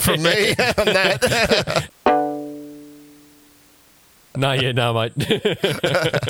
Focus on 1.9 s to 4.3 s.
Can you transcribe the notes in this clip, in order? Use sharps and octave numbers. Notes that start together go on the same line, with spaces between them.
D3 B4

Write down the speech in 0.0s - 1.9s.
from me on that.